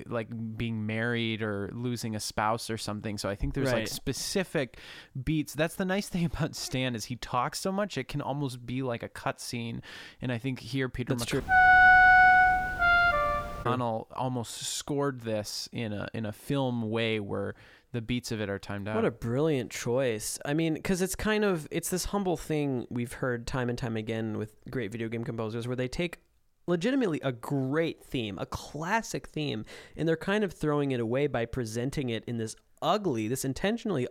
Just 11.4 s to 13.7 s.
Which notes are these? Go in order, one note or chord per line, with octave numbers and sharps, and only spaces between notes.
F#5
F5
D5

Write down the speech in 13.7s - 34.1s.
mcconnell almost scored this in a in a film way where the beats of it are timed out what a brilliant choice. I mean because it's kind of it's this humble thing we've heard time and time again with great video game composers where they take legitimately a great theme a classic theme and they're kind of throwing it away by presenting it in this ugly, this intentionally